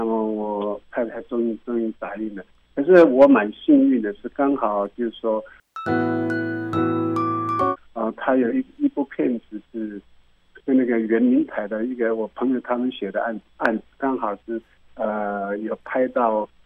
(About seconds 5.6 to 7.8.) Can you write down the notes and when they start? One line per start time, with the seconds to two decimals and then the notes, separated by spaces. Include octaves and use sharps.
5.76 E6
5.86 A2 E3 B3 F#4 F#6
6.30 F#6
6.73 A2 E3 B3 F#4 E6
7.16 D6
7.49 D6
7.59 C#4 F#4 C#6